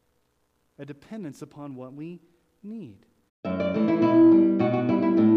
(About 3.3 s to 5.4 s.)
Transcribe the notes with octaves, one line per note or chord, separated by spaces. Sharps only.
F#2 E5
D5
E3 A3
E4
B2 E4
G3
B2 F#4
F#4
G3 E4
E4
A2 D4